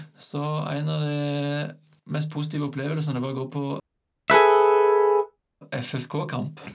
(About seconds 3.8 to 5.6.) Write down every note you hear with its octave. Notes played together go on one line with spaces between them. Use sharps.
G#4 A4 B4 E5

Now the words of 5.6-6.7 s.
FFK-kamp.